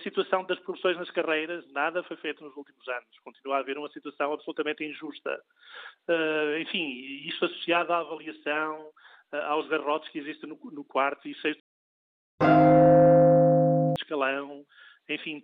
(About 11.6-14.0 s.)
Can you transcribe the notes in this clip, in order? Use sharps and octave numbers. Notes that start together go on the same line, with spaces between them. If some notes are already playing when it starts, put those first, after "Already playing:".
D#3 C4 C5 F5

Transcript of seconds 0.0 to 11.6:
situação das profissões nas carreiras, nada foi feito nos últimos anos. Continua a haver uma situação absolutamente injusta. Uh, enfim, isso associado à avaliação, aos derrotes que existem no, no quarto e sexto